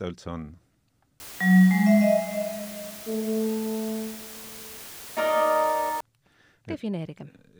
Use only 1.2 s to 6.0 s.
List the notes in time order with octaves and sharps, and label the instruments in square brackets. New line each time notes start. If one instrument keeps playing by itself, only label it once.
[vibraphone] F#3
G#3
E5
D#5
[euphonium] A3
[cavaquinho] D#4 A#4 D5 D#5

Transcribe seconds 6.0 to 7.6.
defineerige.